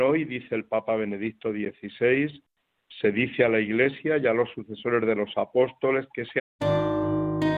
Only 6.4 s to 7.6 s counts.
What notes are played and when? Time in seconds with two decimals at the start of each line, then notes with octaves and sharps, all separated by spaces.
6.61 G#1 D4
7.02 G#2
7.42 D#4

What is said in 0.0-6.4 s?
hoy, dice el Papa Benedicto XVI, se dice a la Iglesia y a los sucesores de los apóstoles que se